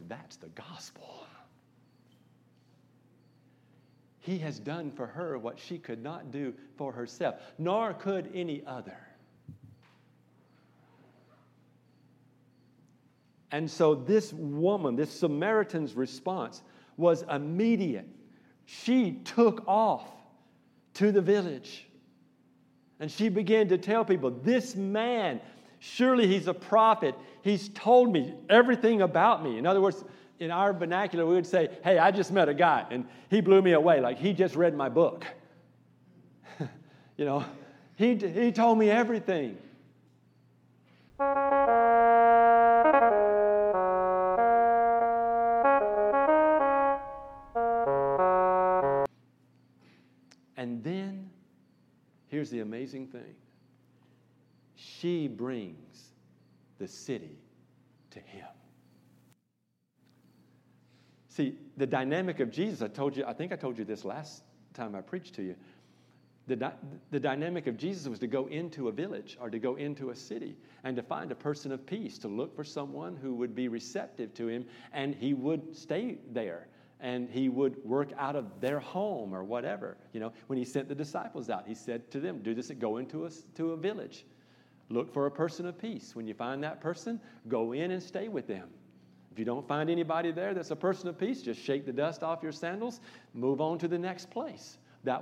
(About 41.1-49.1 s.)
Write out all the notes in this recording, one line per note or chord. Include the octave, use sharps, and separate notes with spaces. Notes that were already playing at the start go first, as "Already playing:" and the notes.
C#4
C#4
C#4
A#3
D#4
C#4
A#3
G#3
F#3
A#3
A#3
C#4
G#3
G#3
C#4
D#4
C#4
A#3
C#3
F#3
C#3